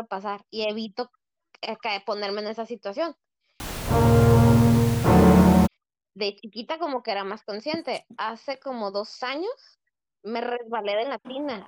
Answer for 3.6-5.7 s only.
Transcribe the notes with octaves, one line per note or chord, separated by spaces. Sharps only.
G1 D#2 A#2 C#3 A#3
E2 D3 D#3 F3 F#3 A3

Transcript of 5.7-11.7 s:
De chiquita como que era más consciente. Hace como dos años me resbalé de la tina,